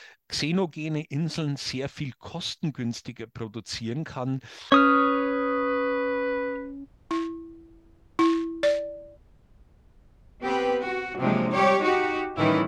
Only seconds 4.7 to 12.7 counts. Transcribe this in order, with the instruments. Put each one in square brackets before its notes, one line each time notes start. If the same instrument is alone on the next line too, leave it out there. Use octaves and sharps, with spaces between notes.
[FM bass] C#4 [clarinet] B4 [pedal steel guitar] C#5 D#6 F6
[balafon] E4
E4
D5
[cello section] B3 C4 G4 B4
F#4
C3 F3 F#3 G#3 A#3 D4
G3 G4 C#5
D#4 F#4 G4
A2 D#3 E3 G3 C#4 E4